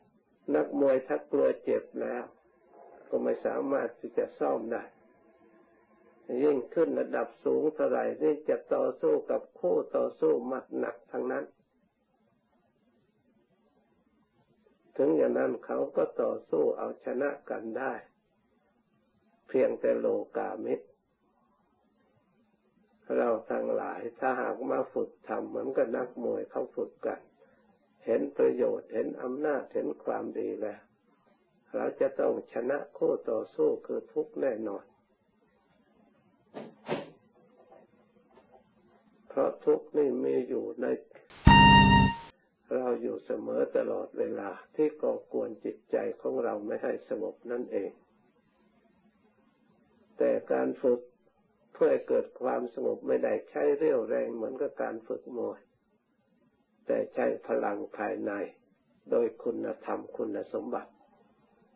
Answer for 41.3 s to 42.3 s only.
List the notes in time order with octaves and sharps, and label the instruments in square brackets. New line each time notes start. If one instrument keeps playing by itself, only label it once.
[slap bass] G1 C2 [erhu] A#5